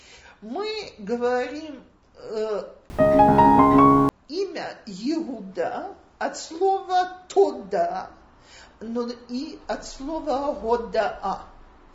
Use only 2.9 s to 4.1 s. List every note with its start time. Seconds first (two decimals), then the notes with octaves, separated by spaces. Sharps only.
2.99 C#2 D#5
3.13 C#3
3.19 G#5
3.28 C#2
3.38 A#5
3.44 C#3
3.58 C#2 C6
3.73 C#3
3.78 C#6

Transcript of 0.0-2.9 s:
Мы говорим э,